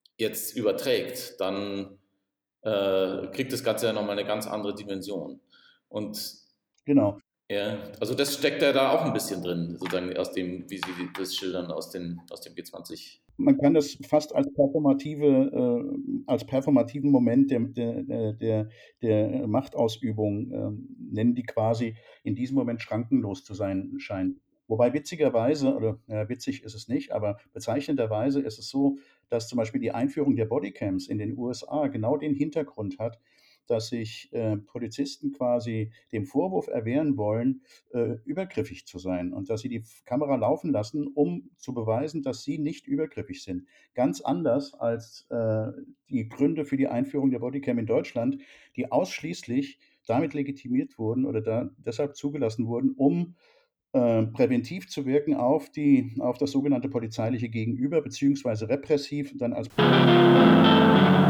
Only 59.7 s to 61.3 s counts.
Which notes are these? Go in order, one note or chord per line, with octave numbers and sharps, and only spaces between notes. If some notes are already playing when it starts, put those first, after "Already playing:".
C#3 F3 G#3 B3 G#4
G4
F4
G2 E3 A3 C4
A4
G2 D3 F#3